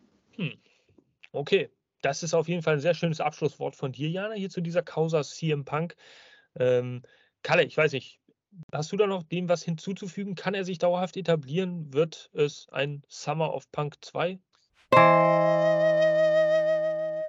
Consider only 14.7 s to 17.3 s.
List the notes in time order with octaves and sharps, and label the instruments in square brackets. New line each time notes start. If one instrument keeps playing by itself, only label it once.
[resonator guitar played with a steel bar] E3 C5 [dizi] D#5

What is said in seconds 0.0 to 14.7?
Hm. Okay, das ist auf jeden Fall ein sehr schönes Abschlusswort von dir, Jana, hier zu dieser Causa CM Punk. Ähm, Kalle, ich weiß nicht, hast du da noch dem was hinzuzufügen? Kann er sich dauerhaft etablieren? Wird es ein Summer of Punk 2?